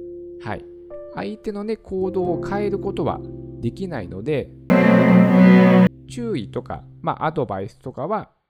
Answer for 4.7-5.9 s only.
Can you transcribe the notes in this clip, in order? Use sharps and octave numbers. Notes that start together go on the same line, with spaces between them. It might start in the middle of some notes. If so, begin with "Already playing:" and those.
Already playing: B2 F#3 A3 C4
B2 F#3 B3